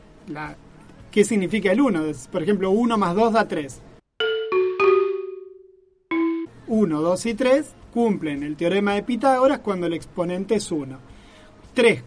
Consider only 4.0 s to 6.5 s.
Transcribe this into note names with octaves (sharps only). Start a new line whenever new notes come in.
A4
F#4
G4
F#4
E4